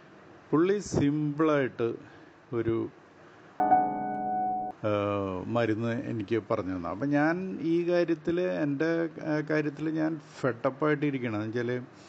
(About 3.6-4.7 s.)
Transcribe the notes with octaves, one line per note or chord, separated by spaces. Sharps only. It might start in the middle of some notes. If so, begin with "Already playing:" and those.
Already playing: G#3 D4 F#5
F#5